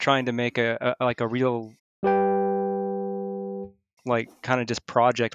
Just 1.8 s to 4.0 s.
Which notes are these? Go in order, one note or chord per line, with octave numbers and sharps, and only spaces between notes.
G3 G4 B4 G5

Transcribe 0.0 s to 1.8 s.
trying to make a, a like a real